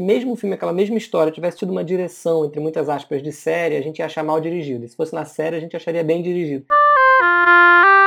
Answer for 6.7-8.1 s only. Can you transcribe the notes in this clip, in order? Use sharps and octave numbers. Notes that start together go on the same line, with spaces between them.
D5
C5
F4
F4
G4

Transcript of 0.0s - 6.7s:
mesmo filme, aquela mesma história, tivesse tido uma direção, entre muitas aspas, de série, a gente ia achar mal dirigido. E se fosse na série, a gente acharia bem dirigido.